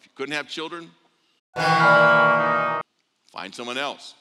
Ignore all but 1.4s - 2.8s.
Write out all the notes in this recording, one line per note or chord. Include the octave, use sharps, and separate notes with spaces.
B2 D#3 E3 F#5
A#3 D5 G#5 B5 F6
D#4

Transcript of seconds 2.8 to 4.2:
Find someone else.